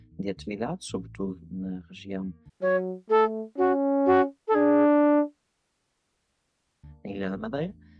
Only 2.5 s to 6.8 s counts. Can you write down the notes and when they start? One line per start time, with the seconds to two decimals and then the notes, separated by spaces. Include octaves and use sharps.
2.62 F#3 C#5
3.10 A3 A4
3.58 C#4 F#4
4.06 F#4
4.48 A4
4.54 D4 G#4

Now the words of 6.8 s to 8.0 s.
da Ilha da Madeira,